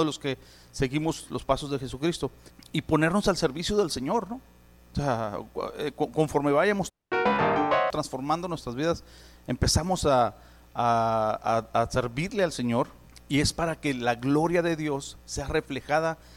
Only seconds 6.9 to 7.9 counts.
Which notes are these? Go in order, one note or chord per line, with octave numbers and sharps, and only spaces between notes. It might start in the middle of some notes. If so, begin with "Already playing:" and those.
F#4 A#4
C#2 B4
A#1 G2 D#3 A#3 A5
D3 G5
C5 C#5 D#5 E5 F#5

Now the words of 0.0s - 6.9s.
los que seguimos los pasos de Jesucristo y ponernos al servicio del Señor, ¿no? Eh, conforme vayamos